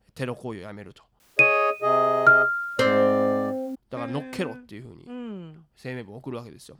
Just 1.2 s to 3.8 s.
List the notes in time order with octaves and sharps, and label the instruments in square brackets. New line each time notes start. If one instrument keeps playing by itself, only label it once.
[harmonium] G#4 C#5 D#5 [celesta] D#7
[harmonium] C3 G#4 D#5
[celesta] F6
[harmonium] G#2 D5 [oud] C4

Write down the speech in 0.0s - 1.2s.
テロ行為をやめると